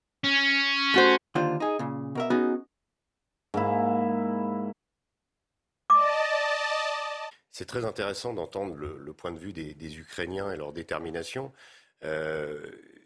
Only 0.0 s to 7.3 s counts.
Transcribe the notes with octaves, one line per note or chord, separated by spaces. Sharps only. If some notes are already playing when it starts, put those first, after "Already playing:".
C#4
A3 F#4 C5
D#2 D3 D4 F4 C5
D#4 G#4
A#2 C#3
B2 A#4 E5
B3 C#4 D#4 F#4 G#4
G#2 A#3 E4
D5 D#5 A5 D6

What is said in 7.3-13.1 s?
c'est très intéressant d'entendre le, le, point de vue des, des, Ukrainiens et leur détermination. Euh,